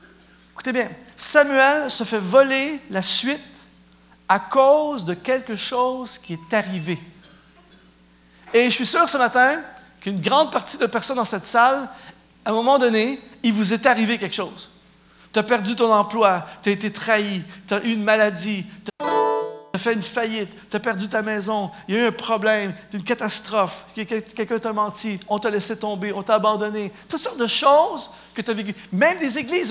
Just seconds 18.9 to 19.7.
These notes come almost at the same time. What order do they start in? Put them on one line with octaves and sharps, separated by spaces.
D4 B4 E4 A4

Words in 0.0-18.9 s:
écoutez bien, Samuel se fait voler la suite à cause de quelque chose qui est arrivé. Et je suis sûr ce matin qu'une grande partie de personnes dans cette salle, à un moment donné, il vous est arrivé quelque chose. Tu as perdu ton emploi, tu as été trahi, tu as eu une maladie, tu